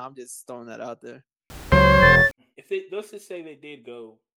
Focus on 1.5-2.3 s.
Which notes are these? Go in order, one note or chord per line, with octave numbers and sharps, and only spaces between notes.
C#2 F#3 C5 C#5
E1 A6